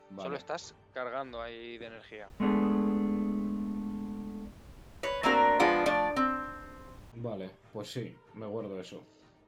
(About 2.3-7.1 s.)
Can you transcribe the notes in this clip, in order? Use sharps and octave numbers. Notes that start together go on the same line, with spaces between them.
G#3 A3 B3 D4 G#4
B4 C#5
A3 A#3 C4 D4 F#4 A#4
F3 G#3 B3 D4 F4
F3 A3 D4 D5
C4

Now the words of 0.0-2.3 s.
vale. Solo estás cargando ahí de energía.